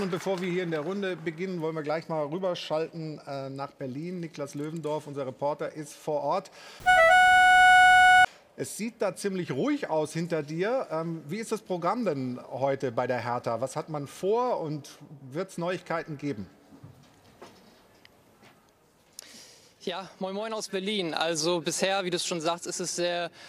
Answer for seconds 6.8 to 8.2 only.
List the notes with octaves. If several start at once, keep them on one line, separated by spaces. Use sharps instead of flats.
F#5
E5
F#5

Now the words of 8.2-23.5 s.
Es sieht da ziemlich ruhig aus hinter dir. Ähm, wie ist das Programm denn heute bei der Hertha? Was hat man vor und wird es Neuigkeiten geben? Ja, moin moin aus Berlin. Also bisher, wie du es schon sagst, ist es sehr